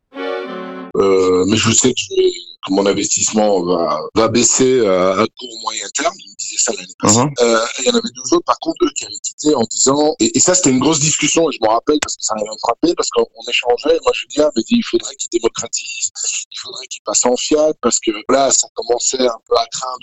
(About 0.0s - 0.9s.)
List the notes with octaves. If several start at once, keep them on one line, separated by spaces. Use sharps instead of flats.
C#4 F#4 A#4 D5
F#3 A3 C4